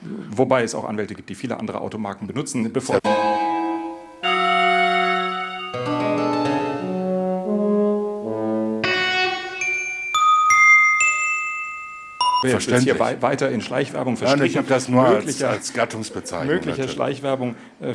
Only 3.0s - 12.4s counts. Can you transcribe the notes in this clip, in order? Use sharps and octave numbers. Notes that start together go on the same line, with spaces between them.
D#4 E4 C5 F#5 G#5
F#3 F5 F#5 D#6 E6 F7
B2
D4
G#3
A4
A5
C#3
F#3
G#3
A2
F#4
D7
D#6
C7
E7
B5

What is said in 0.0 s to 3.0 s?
Wobei es auch Anwälte gibt, die viele andere Automarken benutzen. Bevor